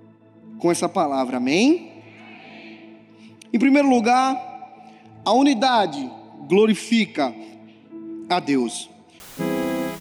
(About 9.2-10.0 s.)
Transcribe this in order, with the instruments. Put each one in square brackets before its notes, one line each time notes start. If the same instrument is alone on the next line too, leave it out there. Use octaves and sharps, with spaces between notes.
[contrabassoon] E2 [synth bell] E3 G3 [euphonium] C4 [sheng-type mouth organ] E4 G#4